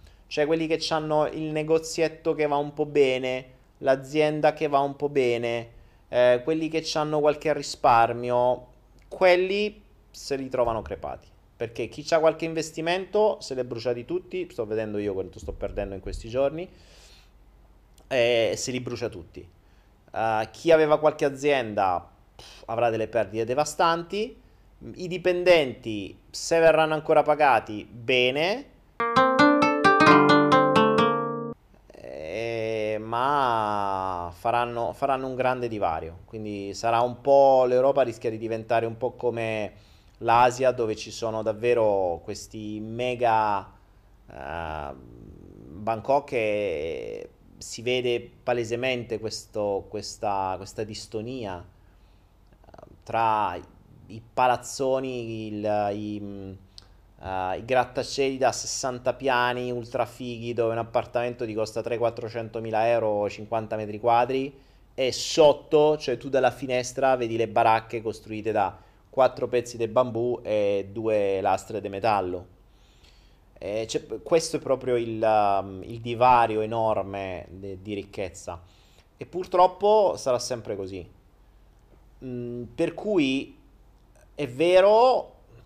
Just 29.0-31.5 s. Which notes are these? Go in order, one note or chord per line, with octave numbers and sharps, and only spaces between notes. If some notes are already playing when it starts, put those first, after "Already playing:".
Already playing: A#3
C4
D4
A4
G4
D#4
D3 G3 F4
D4
C4
A3
A#3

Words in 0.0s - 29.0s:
Cioè quelli che hanno il negozietto che va un po' bene, l'azienda che va un po' bene, eh, quelli che hanno qualche risparmio, quelli se li trovano crepati. Perché chi ha qualche investimento se li è bruciati tutti, sto vedendo io quanto sto perdendo in questi giorni, e se li brucia tutti. Uh, chi aveva qualche azienda pff, avrà delle perdite devastanti. I dipendenti, se verranno ancora pagati, bene,